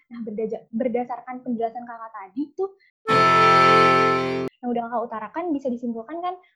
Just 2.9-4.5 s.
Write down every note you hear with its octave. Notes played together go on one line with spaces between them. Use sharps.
F2 C3 G4 A4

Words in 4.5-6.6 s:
yang udah kakak utarakan bisa disimpulkan kan